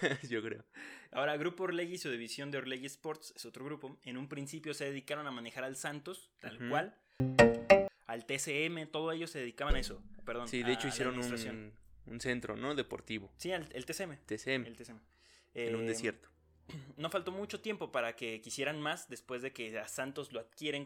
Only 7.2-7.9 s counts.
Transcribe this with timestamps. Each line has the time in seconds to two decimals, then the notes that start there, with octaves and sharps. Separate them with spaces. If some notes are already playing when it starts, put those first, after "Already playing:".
Already playing: C3
7.39 A#2 A#4
7.70 G3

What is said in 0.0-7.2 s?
Yo creo. Ahora, Grupo Orlegui y su división de Orlegui Sports es otro grupo. En un principio se dedicaron a manejar al Santos, tal cual,